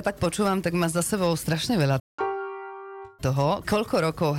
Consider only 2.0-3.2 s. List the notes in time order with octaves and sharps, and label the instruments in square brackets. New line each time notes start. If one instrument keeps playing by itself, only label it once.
[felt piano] G4 A#5 C#6 F6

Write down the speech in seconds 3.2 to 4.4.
toho. Koľko rokov